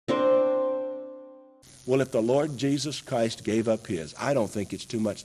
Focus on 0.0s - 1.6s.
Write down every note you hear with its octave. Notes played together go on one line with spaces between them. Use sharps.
C4 D4 C5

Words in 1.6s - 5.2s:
Well, if the Lord Jesus Christ gave up his, I don't think it's too much